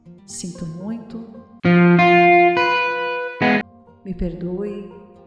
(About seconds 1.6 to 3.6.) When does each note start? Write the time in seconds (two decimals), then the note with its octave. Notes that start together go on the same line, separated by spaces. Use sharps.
1.65 F3
1.99 F4
2.57 B4
3.42 G#3 B3